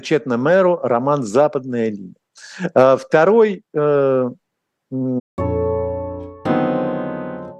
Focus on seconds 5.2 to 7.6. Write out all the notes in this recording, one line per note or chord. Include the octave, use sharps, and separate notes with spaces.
A#1 F2 A4 C#5
F2 D3 D#3 F#3 G#3 B3 C4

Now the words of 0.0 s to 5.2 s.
Четна Мэру, роман «Западная линия». А, второй э,